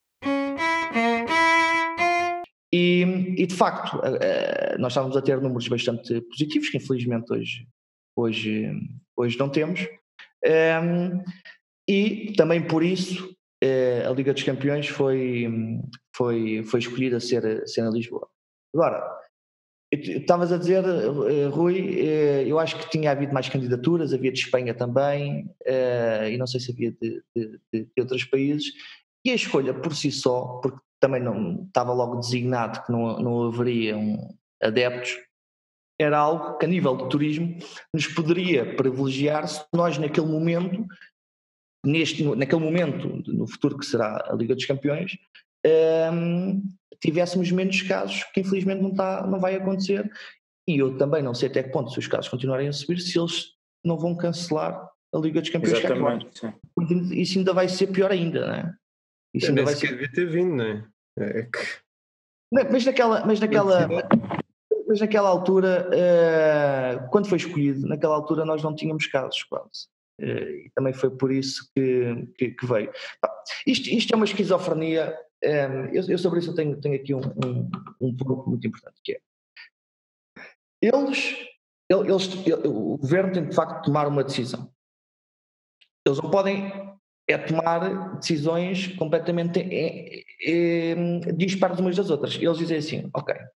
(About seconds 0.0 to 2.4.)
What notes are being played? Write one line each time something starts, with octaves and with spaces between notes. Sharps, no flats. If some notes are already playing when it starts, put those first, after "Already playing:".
C#4
E4
A#3
E4
F4